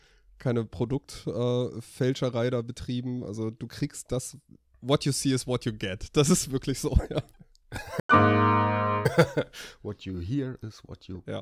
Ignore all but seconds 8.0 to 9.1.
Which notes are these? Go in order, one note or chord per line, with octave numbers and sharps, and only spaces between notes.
G#2 A#3 D6 F#6